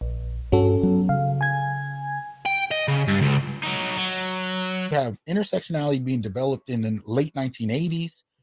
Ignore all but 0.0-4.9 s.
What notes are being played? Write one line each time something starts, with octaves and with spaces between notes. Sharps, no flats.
A#1
G2 C#4 F#4 A4
F#3 B3
C#3 F5
G#5 G#6
G5
D#5
C#3
G2
C#2
F#3 D#4
F#3